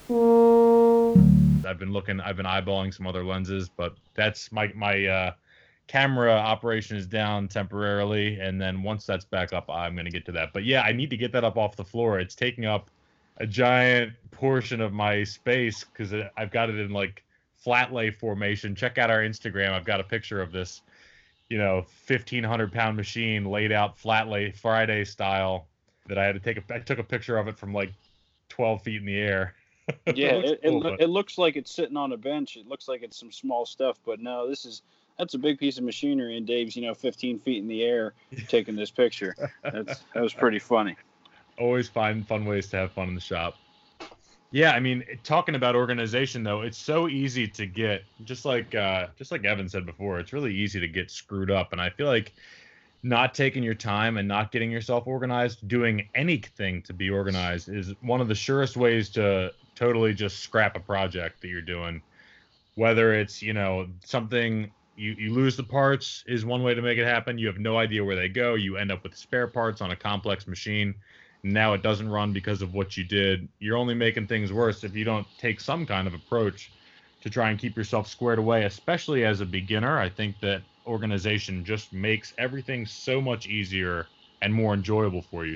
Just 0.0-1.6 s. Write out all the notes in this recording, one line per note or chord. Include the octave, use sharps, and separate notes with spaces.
A#3
D2 F#3